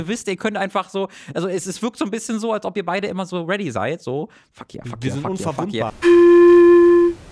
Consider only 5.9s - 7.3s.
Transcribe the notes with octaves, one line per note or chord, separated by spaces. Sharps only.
F4